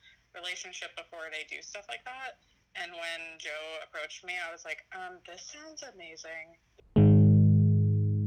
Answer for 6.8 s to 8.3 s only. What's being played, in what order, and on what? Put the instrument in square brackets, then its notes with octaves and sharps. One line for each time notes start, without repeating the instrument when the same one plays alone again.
[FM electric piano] G#2 D#3 G#3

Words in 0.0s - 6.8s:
relationship before they do stuff like that. And when Joe approached me, I was like, um, this sounds amazing.